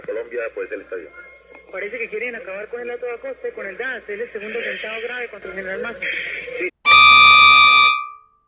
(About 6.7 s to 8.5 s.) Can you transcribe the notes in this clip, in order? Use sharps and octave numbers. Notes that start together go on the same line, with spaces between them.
D6 D#6